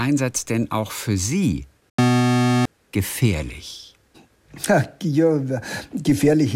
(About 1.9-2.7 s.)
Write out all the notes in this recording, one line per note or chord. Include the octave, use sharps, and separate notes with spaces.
B2 B3